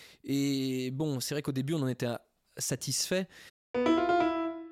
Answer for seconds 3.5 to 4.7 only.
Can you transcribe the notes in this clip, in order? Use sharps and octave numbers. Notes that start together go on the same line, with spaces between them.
B3
E4
F4
F4
E4